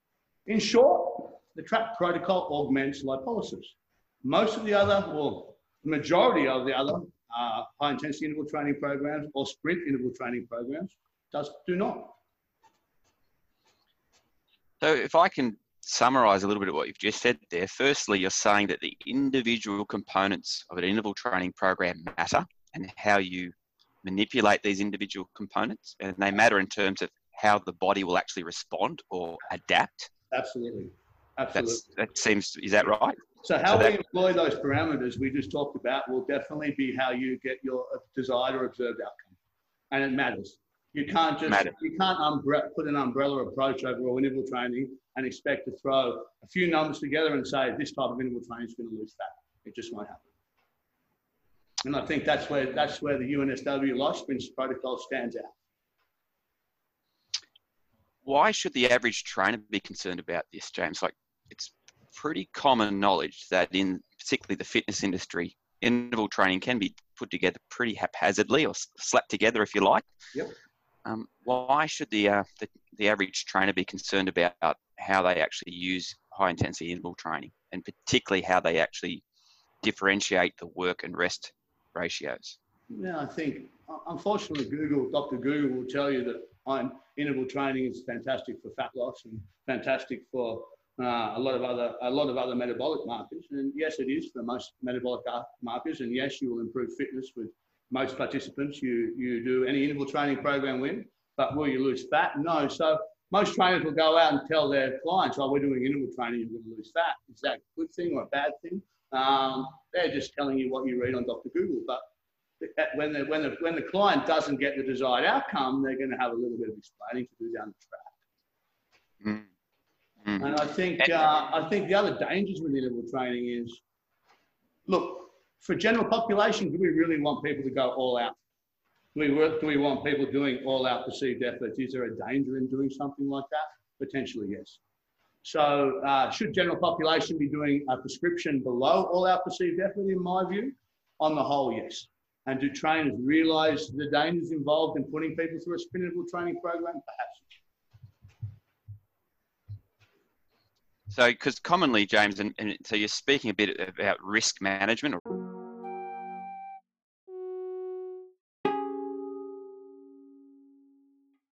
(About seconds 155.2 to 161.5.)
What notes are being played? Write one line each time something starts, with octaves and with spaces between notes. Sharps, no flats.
F#3 A#3
G5
F#4
C#4 G4 G#4 G#5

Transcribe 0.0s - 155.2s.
In short, the Trapp protocol augments lipolysis. Most of the other, well, the majority of the other uh, high intensity interval training programs or sprint interval training programs does do not. So if I can summarize a little bit of what you've just said there, firstly, you're saying that the individual components of an interval training program matter and how you manipulate these individual components, and they matter in terms of how the body will actually respond or adapt. Absolutely. Absolutely. That's, that seems, is that right? So how so that, we employ those parameters we just talked about will definitely be how you get your desired or observed outcome, and it matters. You can't just matters. you can't umbre- put an umbrella approach over all interval training and expect to throw a few numbers together and say this type of interval training is going to lose fat. It just won't happen. And I think that's where that's where the UNSW life sprints protocol stands out. Why should the average trainer be concerned about this, James? Like it's pretty common knowledge that in particularly the fitness industry, interval training can be put together pretty haphazardly or slapped together, if you like. Yep. Um, why should the, uh, the, the average trainer be concerned about how they actually use high intensity interval training, and particularly how they actually differentiate the work and rest ratios? Yeah, I think unfortunately Google, Dr. Google will tell you that interval training is fantastic for fat loss and fantastic for uh, a lot of other a lot of other metabolic markers. And yes, it is for most metabolic markers. And yes, you will improve fitness with most participants you you do any interval training program with. But will you lose fat? No. So most trainers will go out and tell their clients, "Oh, we're doing interval training. You're going to lose fat." Is that a good thing or a bad thing? Um, they're just telling you what you read on Dr. Google. But when the, when, the, when the client doesn't get the desired outcome, they're going to have a little bit of explaining to do down the track. Mm. Mm. And I think uh, I think the other dangers with interval training is, look, for general population, do we really want people to go all out? Do we, do we want people doing all out perceived efforts? Is there a danger in doing something like that? Potentially, yes. So, uh, should general population be doing a prescription below all out perceived effort, in my view? On the whole, yes. And do trainers realise the dangers involved in putting people through a interval training program? Perhaps So, because commonly, James, and, and, so you're speaking a bit about risk management or